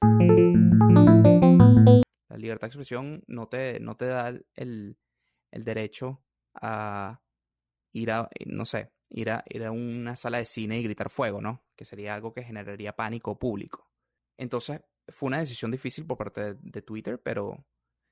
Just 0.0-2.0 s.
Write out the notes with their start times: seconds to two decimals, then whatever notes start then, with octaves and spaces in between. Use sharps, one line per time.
0.02 A2 G#4
0.20 F3
0.29 A4
0.37 F3
0.54 A2
0.72 A2
0.81 G#4
0.90 F3
0.96 D4
1.07 A2 E4
1.25 F3 D4
1.42 F3 C4
1.60 A2 B3
1.77 A2
1.87 B3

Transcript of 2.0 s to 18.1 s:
La libertad de expresión no te, no te da el, el derecho a ir a, no sé, ir a, ir a una sala de cine y gritar fuego, ¿no? Que sería algo que generaría pánico público. Entonces, fue una decisión difícil por parte de, Twitter, pero,